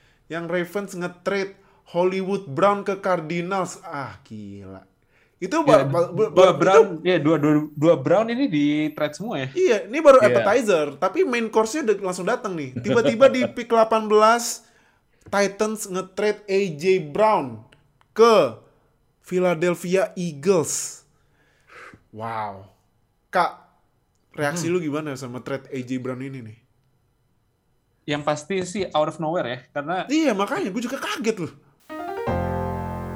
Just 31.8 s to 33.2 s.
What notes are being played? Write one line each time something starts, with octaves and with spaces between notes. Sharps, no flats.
D#4
F4
G4
A#4
F1 F2 F3 G4 C5